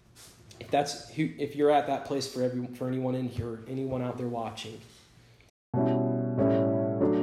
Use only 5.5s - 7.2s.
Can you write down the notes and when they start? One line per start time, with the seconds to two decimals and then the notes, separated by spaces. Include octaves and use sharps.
5.74 B2 G3 C#4 E4
6.37 A2 G3 C#4 E4
7.00 F#3 A3 D4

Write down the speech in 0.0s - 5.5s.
if that's who, if you're at that place for every for anyone in here, anyone out there watching,